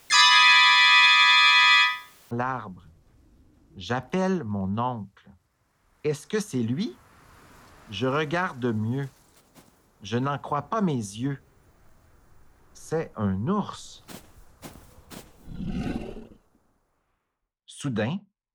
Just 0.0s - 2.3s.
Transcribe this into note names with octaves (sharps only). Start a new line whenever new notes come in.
B5 D6 D#6 G#6 A6 C7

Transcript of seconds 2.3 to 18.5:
l'arbre. J'appelle mon oncle. Est-ce que c'est lui? Je regarde mieux. Je n'en crois pas mes yeux. C'est un ours. Soudain,